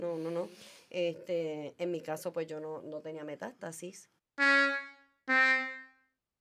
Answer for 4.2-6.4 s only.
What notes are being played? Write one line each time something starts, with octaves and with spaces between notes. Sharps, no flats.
C#4
C4